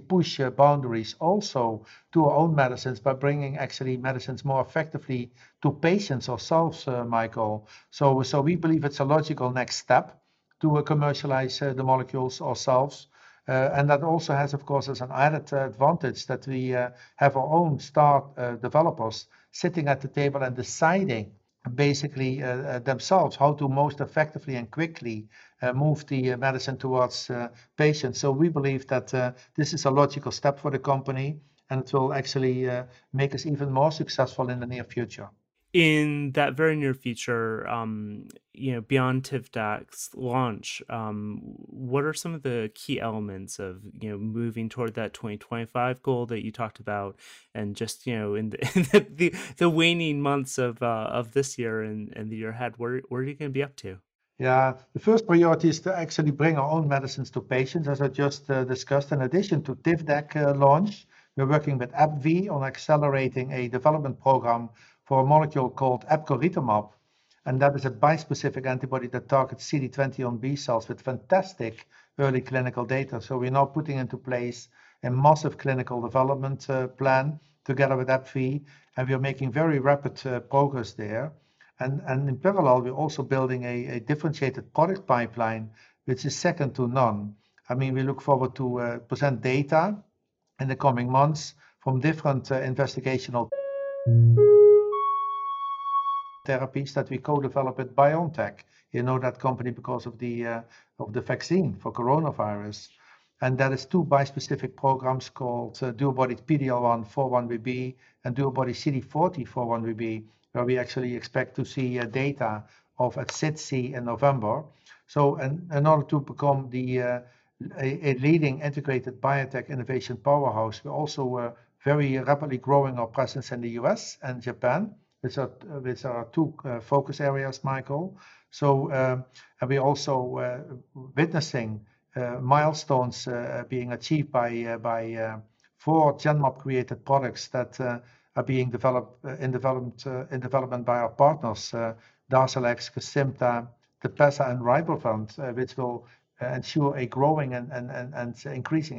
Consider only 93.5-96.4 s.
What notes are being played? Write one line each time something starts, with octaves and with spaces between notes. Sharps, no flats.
C#5
A#2
G#4
C#6